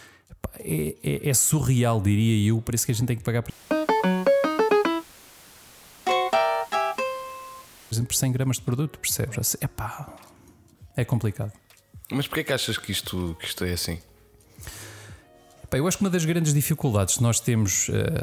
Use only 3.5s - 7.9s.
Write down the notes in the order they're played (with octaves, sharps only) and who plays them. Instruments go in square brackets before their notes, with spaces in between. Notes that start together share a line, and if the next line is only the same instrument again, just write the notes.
[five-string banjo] D#4
A4
F#3
C#5
D#4
A4
G#4
E4
[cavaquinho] F#4 C5 C#6
A#4 D5 E5 G5
G4 E5 G#5
C5